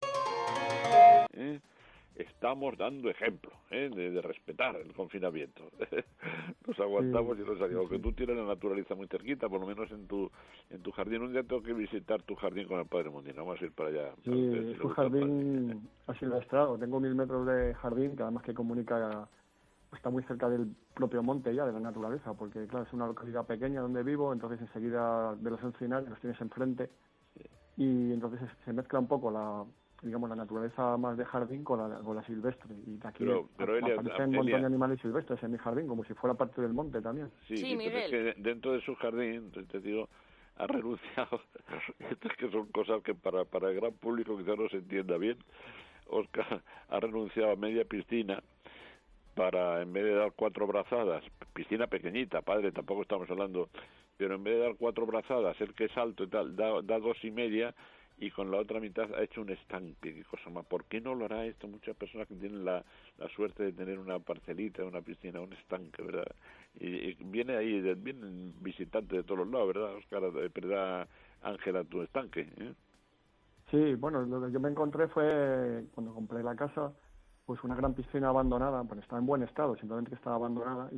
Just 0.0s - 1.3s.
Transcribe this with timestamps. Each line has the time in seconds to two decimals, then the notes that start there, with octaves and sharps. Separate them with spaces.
0.03 C#5
0.14 C5
0.26 F3 A#4
0.47 A#2 C4
0.55 C#4
0.70 A#2
0.84 A#3
0.92 G#3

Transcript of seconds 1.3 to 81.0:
¿eh? Estamos dando ejemplo ¿eh? de, de respetar el confinamiento. nos aguantamos y nos salimos. Que tú tienes la naturaleza muy cerquita, por lo menos en tu en tu jardín. Un día tengo que visitar tu jardín con el Padre Mundino. Vamos a ir para allá. Sí, es un jardín asilvestrado. Tengo mil metros de jardín que además que comunica, está muy cerca del propio monte ya, de la naturaleza, porque claro, es una localidad pequeña donde vivo, entonces enseguida de los encinares los tienes enfrente y entonces se- mezcla un poco la digamos la naturaleza más de jardín con la, con la silvestre y de aquí Pero- pero, Elia, aparecen un Elia- montón de animales silvestres en mi jardín como si fuera parte del monte también Sí, entonces que dentro de su jardín, te digo, ha renunciado. Estas que son cosas que para, para el gran público quizás no se entienda bien. Oscar ha renunciado a media piscina para, en vez de dar cuatro brazadas, piscina pequeñita, padre, tampoco estamos hablando, pero en vez de dar cuatro brazadas, el que es alto y tal, da, da dos y media y con la otra mitad ha hecho un estanque, qué cosa más. ¿Por qué no lo hará esto? Muchas personas que tienen la, la suerte de tener una parcelita, una piscina, un estanque, ¿verdad? Y, viene ahí, vienen visitantes de todos los lados, ¿verdad, Oscar? Eh, ¿Verdad, Ángela, tu estanque? ¿eh? Sí, bueno, lo que yo me encontré fue cuando compré la casa, pues una gran piscina abandonada, pues estaba en buen estado, simplemente que estaba abandonada y